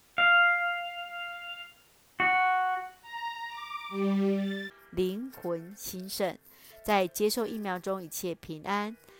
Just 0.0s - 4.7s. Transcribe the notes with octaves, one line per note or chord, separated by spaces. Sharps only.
F5
F#4
A#5
D6
G3
A6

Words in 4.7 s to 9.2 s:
灵魂兴盛，在接受疫苗中一切平安。